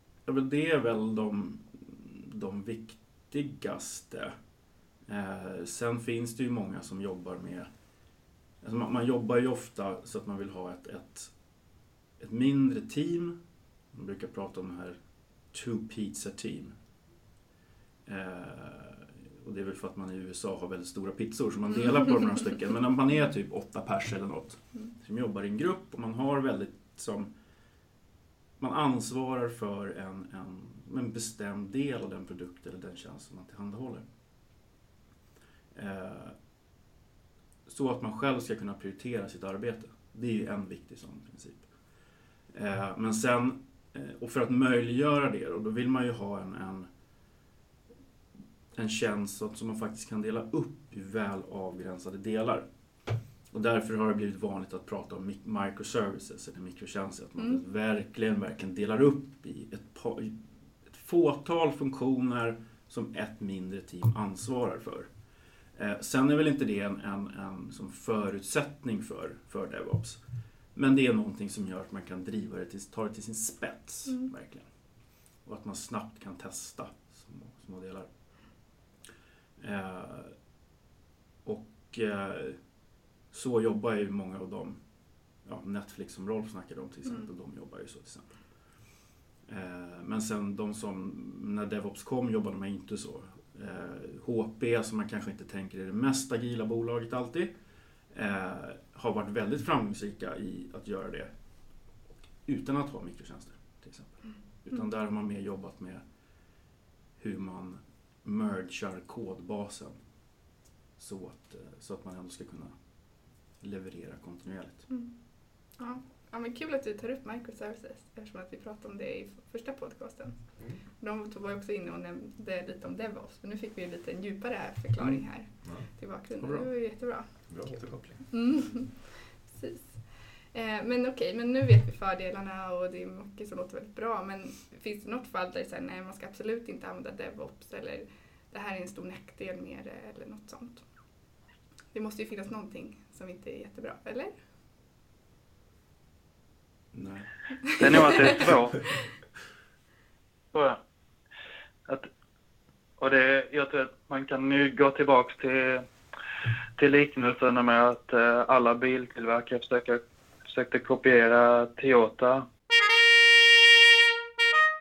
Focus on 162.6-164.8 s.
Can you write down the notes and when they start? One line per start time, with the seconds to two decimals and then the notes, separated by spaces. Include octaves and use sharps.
162.71 A#4
162.80 G#4
162.89 A#4
164.39 A#4
164.53 D#5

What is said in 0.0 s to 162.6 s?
det är väl de, de viktigaste. Eh, sen finns det ju många som jobbar med Alltså man, man, jobbar ju ofta så att man vill ha ett, ett, ett mindre team. Man brukar prata om det här two pizza team. Eh, och det är väl för att man i USA har väldigt stora pizzor så man delar på dem några stycken. Men om man är typ åtta pers eller något som jobbar i en grupp och man har väldigt som man ansvarar för en, en, en bestämd del av den produkt eller den tjänst som man tillhandahåller. Eh, så att man själv ska kunna prioritera sitt arbete. Det är ju en viktig sån princip. Eh, men sen, eh, och för att möjliggöra det då, då vill man ju ha en, en en tjänst som man faktiskt kan dela upp i väl avgränsade delar. Och därför har det blivit vanligt att prata om microservices eller mikrotjänster. Att man mm. verkligen, verkligen delar upp i ett, par, ett fåtal funktioner som ett mindre team ansvarar för. Eh, sen är väl inte det en, en, en som förutsättning för, för DevOps. Men det är någonting som gör att man kan driva det till, ta det till sin spets. Mm. verkligen. Och att man snabbt kan testa små, små delar. Eh, och eh, så jobbar ju många av dem. Ja, Netflix som Rolf snackade om till exempel, mm. de jobbar ju så till exempel. Eh, men sen de som, när DevOps kom jobbade man inte så. HP som man kanske inte tänker är det mest agila bolaget alltid. har varit väldigt framgångsrika i att göra det utan att ha mikrotjänster till exempel. Mm. Utan där har man mer jobbat med hur man mergar kodbasen så att, eh, så att man ändå ska kunna leverera kontinuerligt. Mm. Ja. Ja, men kul att du tar upp microservices eftersom att vi pratade om det i första podcasten. Mm. De var också inne och nämnde lite om DevOps men nu fick vi en lite djupare förklaring mm. här mm. till bakgrunden. Det var ju jättebra. Bra återkoppling. Mm. Precis. Eh, men okej, okay, men nu vet vi fördelarna och det är mycket som låter väldigt bra. Men finns det något fall där det säger nej, man ska absolut inte använda DevOps eller det här är en stor nackdel med det eller något sånt? Det måste ju finnas någonting som inte är jättebra, eller? Nej. Det är nog att det är två. Att, och det, jag tror att man kan ju gå tillbaks till, till liknelsen med att eh, alla biltillverkare försöker försökte kopiera Toyota